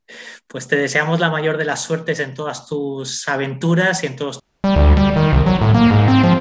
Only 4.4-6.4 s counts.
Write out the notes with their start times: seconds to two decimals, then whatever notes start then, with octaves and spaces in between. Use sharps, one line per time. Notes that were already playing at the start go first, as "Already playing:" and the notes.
4.64 G3
4.76 D2
4.97 G3
5.16 D#3
5.33 C2
5.46 F#3
5.61 A2
5.75 A#3
5.90 G#2
6.08 C4
6.24 F3